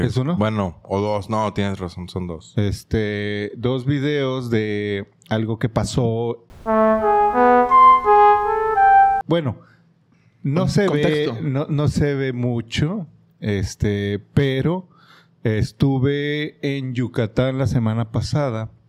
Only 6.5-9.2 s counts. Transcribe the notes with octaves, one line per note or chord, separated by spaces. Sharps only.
A3
G#4
B3
C6
G#4
A4
G5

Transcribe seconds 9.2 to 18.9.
Bueno, no Con- se contexto. ve, no, no se ve mucho, este, pero estuve en Yucatán la semana pasada